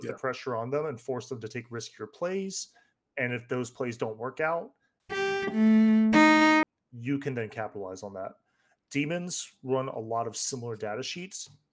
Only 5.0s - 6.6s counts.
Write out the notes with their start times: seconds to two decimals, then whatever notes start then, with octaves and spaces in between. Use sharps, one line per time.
5.12 G4
5.52 A3
6.13 D#4